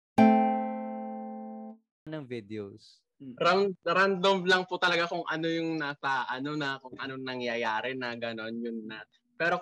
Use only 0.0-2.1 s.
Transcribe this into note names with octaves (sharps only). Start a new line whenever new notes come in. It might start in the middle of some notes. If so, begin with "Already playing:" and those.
A3 C4 G5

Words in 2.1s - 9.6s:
ng videos? Ram, random lang po talaga kung ano yung nasa, ano na, kung ano nangyayari na gano'n, yun na. Pero